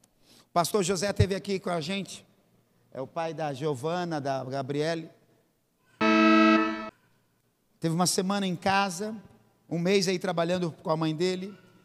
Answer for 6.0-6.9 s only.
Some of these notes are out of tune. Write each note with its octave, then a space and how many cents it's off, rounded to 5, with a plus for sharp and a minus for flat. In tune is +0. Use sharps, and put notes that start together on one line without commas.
A3 +0 E4 -30